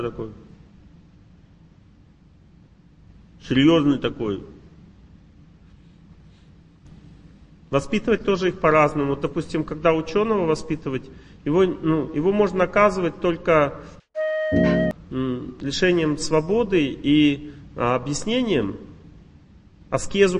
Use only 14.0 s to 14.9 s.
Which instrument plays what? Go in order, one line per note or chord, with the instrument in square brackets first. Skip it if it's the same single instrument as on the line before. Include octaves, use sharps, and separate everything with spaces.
[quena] D#5
[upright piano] C#2 C#3 F3 A#3 C#4